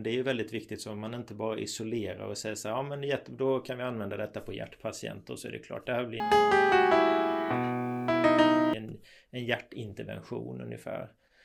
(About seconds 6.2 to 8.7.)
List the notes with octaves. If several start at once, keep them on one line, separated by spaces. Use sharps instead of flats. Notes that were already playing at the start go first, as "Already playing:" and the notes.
Already playing: A2 G#4
G#4
G4
F#4
E4
B2
E4
D#4
D#4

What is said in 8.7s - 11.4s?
en, en hjärtintervention ungefär.